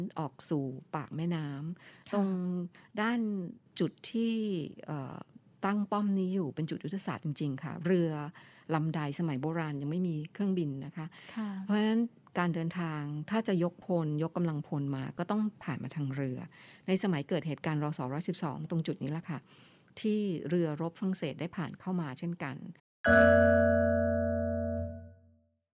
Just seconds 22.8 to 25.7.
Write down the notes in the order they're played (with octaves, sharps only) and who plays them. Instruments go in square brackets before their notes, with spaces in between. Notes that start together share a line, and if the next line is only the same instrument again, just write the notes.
[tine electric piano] F2 A#3 D5 E5 F#6 G#6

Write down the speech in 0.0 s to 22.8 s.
ออกสู่ปากแม่น้ำค่ะตรงด้านจุดที่เอ่อตั้งป้อมนี้อยู่เป็นจุดยุทธศาสตร์จริง ๆ ค่ะ เรือลำใดสมัยโบราณยังไม่มีเครื่องบินนะคะค่ะเพราะฉะนั้นการเดินทางถ้าจะยกพล ยกกำลังพลมาก็ต้องผ่านมาทางเรือในสมัยเกิดเหตุการณ์รศ 112 ตรงจุดนี้แหละค่ะ ที่เรือรบฝรั่งเศสได้ผ่านเข้ามาเช่นกัน